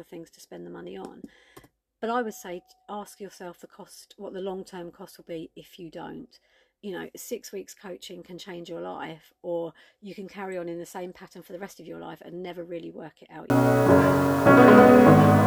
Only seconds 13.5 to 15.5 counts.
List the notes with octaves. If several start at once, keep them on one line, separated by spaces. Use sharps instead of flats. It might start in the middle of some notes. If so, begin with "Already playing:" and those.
Already playing: B1 B2 C#4
F#1 F#2 C#3
B1 B2 C#4
B3
G#3
B3
G#1 G#2 D#3